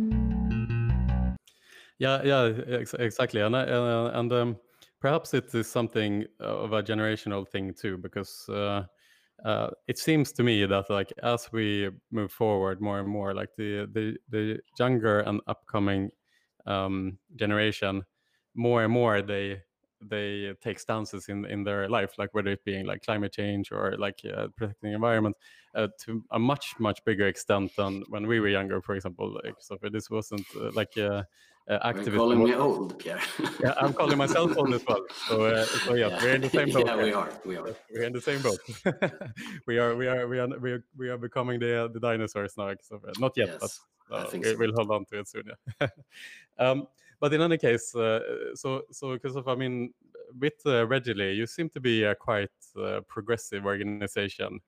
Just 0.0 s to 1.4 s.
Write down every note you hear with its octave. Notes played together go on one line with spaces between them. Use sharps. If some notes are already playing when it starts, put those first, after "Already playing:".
Already playing: A3
B1
B1
A#2
A#2
B1
B1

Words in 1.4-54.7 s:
yeah, yeah, ex exactly. And and um, perhaps it is something of a generational thing too, because uh, uh, it seems to me that like as we move forward more and more, like the the the younger and upcoming um, generation, more and more they they take stances in in their life, like whether it being like climate change or like uh, protecting environment, uh, to a much much bigger extent than when we were younger. For example, like, so this wasn't uh, like uh, uh, activism. You're calling me old, Pierre. yeah, I'm calling myself old as well. So, uh, so yeah, yeah, we're in the same boat. yeah, we are. We are. We're in the same boat. we are. We are. We are. We are. We are becoming the the dinosaurs now. So, not yet, yes. but uh, we, will hold on to it soon. Yeah. um, but in any case, uh, so so because of I mean, with uh, Regily, you seem to be a quite uh, progressive organization